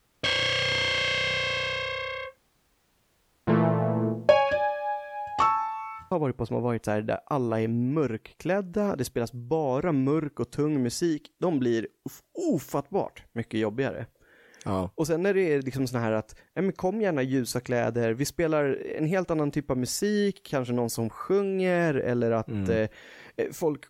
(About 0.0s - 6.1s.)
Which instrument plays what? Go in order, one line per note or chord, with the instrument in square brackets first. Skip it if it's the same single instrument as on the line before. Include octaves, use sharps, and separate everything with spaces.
[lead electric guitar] C5 C#5
[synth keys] A#2 E3 A3
[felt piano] C#5 [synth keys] G#5
[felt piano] D5
A5 C#6 E6